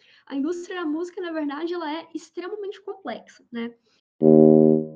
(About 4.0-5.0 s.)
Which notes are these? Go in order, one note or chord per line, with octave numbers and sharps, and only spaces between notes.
D#2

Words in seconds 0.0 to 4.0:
A indústria da música, na verdade, ela é extremamente complexa, né?